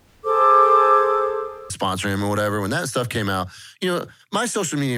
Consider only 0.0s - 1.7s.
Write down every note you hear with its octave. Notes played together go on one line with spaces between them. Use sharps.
G#4 A4 C5 D6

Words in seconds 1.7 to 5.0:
sponsor him or whatever. When that stuff came out, you know, my social media,